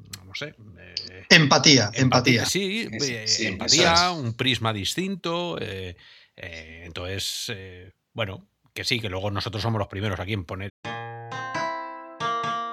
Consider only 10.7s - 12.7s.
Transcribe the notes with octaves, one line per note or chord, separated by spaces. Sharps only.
A#2
C4
E4
A#3
A#3